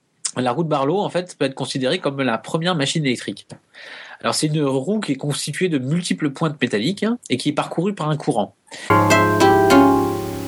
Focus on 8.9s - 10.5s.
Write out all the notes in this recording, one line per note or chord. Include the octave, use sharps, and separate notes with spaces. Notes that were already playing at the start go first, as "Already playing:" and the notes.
Already playing: G#2 F3 G#3 C#5 F5
C5 E5
E4 G4
C#4 F4